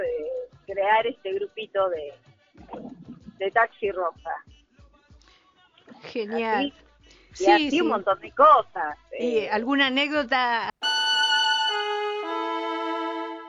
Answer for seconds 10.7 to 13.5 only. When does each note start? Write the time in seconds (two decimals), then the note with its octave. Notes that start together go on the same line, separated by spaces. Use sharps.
10.83 A5 F#6
11.70 G#4
12.25 E4 A4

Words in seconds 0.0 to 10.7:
eh, crear este grupito de, de Taxi Rosa. Genial. Y así un montón de cosas. ¿Y eh. alguna anécdota,